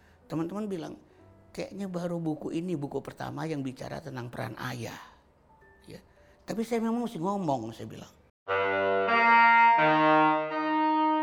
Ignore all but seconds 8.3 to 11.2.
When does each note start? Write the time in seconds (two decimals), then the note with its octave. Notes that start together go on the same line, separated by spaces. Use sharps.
8.48 G2
9.08 A#3
9.78 D#3
10.50 D#4